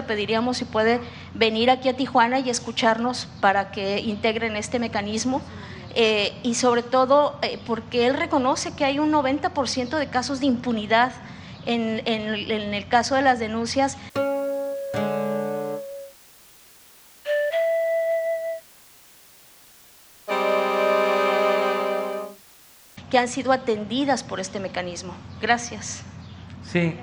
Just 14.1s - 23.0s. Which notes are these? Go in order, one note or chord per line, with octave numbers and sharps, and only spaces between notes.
C#4 C#5
D3 G#3
D5
E5
G3 G#3 C4 D5 D#5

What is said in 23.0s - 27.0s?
que han sido atendidas por este mecanismo. Gracias. Sí,